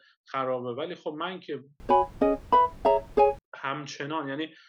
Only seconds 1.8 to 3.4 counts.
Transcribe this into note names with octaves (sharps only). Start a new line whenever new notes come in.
F#4 C#5 G#5 B5
C#4 G#4 D#5
B4 E5 B5
G#4 C#5 E5 A#5
G#4 C#5 G#5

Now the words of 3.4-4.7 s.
همچنان یعنی